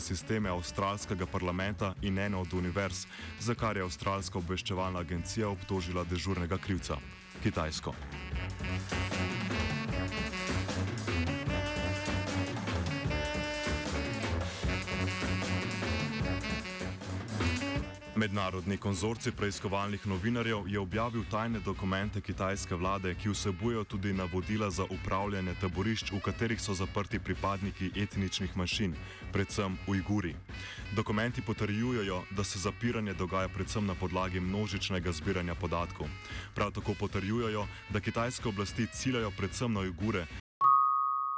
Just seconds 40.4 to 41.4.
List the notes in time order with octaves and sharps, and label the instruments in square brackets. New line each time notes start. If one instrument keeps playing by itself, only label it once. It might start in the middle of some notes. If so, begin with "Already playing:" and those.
[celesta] C#6 D#6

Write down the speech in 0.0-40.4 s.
sisteme avstralskega parlamenta in eno od univerz, za kar je avstralska obveščevalna agencija obtožila dežurnega krivca- Kitajsko. Mednarodni konzorci preiskovalnih novinarjev je objavil tajne dokumente kitajske vlade, ki vsebujejo tudi navodila za upravljanje taborišč, v katerih so zaprti pripadniki etničnih manjšin, predvsem Ujguri. Dokumenti potrjujejo, da se zapiranje dogaja predvsem na podlagi množičnega zbiranja podatkov. Prav tako potrjujejo, da kitajske oblasti ciljajo predvsem na Ujgure,